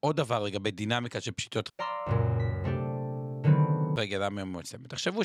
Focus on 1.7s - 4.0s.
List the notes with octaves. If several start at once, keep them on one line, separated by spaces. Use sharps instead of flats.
D5 F5 A#5 C6 D6 E6
C#2 F#2 A#2
B6
C3 A3 D4 G4
D3 D#3 F#3 B3 C4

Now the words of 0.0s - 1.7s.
עוד דבר לגבי דינמיקה של פשיטות